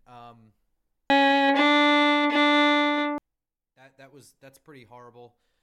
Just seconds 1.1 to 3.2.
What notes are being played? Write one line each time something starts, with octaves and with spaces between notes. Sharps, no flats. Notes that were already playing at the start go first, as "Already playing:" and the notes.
Already playing: C#4
D4
D4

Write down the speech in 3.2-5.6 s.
that that was that's pretty horrible.